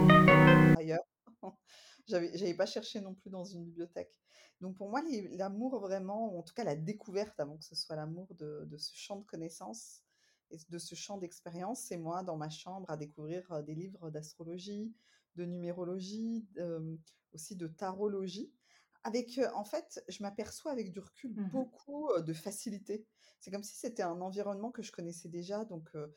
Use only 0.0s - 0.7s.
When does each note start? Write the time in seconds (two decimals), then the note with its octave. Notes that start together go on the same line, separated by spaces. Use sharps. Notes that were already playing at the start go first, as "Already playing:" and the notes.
Already playing: D#3 F#3
0.10 D#5
0.28 D#3 F#3 B3 C#5
0.47 C5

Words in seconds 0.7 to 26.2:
ailleurs. j'avais, j'avais pas cherché non plus dans une bibliothèque. Donc, pour moi, l'amour vraiment, en tout cas la découverte, avant que ce soit l'amour de, de ce champ de connaissances, et de ce champ d'expérience, c'est moi dans ma chambre à découvrir des livres d'astrologie, de numérologie, aussi de tarologie. Avec, en fait, je m'aperçois avec du recul mmh beaucoup de facilité. C'est comme si c'était un environnement que je connaissais déjà, donc